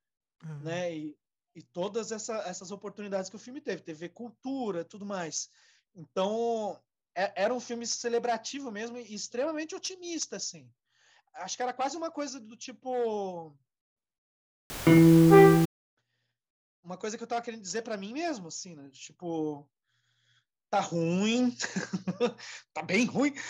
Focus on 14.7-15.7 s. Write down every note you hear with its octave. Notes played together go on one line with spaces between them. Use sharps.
E3
G4